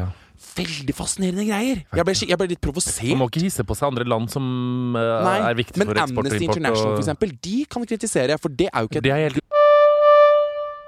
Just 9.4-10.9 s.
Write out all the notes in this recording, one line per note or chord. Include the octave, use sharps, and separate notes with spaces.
D5
D5